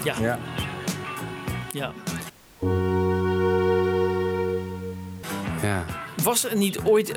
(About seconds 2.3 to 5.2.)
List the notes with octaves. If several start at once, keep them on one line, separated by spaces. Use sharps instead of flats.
F#2 F#4 A#4